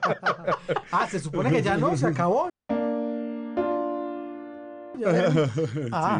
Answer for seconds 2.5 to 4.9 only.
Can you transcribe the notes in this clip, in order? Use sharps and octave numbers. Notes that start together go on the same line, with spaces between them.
A#3 D4
D4 F4